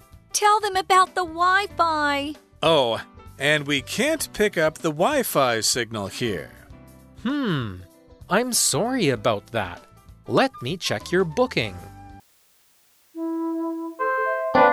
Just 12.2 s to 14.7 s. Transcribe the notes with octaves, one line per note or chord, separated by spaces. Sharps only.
E4
A4 C5
E5
C4 D4 B4 F5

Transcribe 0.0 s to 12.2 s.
Tell them about the Wi Fi. Oh, and we can't pick up the Wi Fi signal here. Hmm, I'm sorry about that. Let me check your booking.